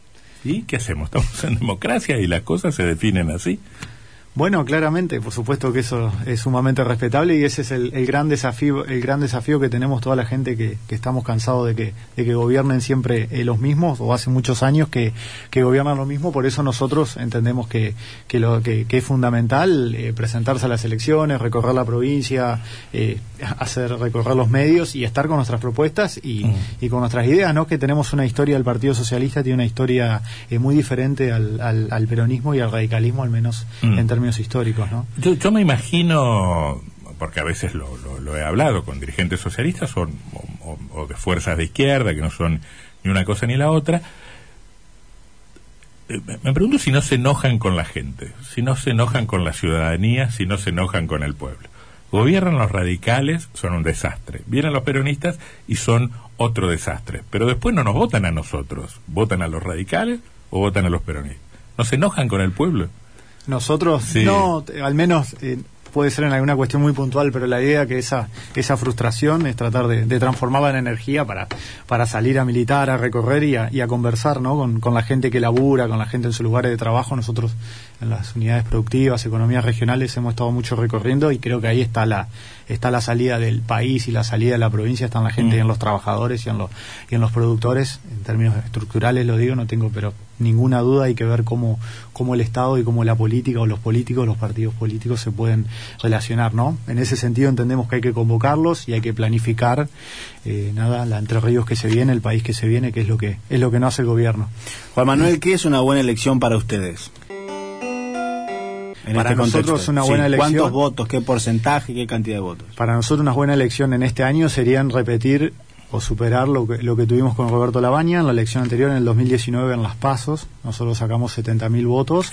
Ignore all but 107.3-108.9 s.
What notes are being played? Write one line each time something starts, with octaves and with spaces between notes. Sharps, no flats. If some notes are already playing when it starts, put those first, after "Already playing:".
Already playing: G3
D4
B3
F4
G3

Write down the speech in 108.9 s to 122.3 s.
Para este nosotros una buena elección. ¿Cuántos votos, qué porcentaje, qué cantidad de votos? Para nosotros una buena elección en este año serían repetir o superar lo que, lo que tuvimos con Roberto Labaña en la elección anterior, en el 2019, en Las Pasos. Nosotros sacamos 70.000 votos.